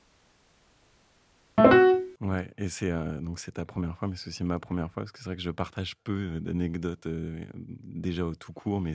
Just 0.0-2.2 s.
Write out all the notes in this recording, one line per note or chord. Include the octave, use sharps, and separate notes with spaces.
A3
C4
F#4